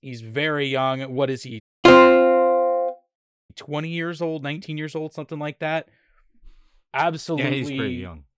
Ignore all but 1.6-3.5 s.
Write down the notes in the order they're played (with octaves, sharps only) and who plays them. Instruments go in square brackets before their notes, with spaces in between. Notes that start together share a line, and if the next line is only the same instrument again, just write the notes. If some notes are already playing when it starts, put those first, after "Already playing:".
[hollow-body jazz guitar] C4 F4